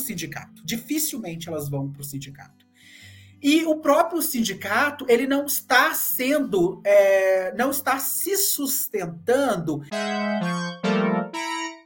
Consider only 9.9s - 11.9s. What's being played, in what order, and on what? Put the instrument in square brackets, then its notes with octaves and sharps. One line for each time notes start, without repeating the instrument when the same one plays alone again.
[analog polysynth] G#3 E5 F#5 G6
F3 C#6 G6
F3 G3 A3 A#3 A4 A#4
E4 A#5 B5 A#6 C#7 D7